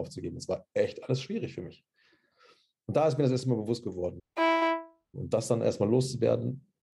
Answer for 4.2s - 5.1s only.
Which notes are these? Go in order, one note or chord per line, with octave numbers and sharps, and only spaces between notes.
E4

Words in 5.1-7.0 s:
Und das dann erstmal loszuwerden,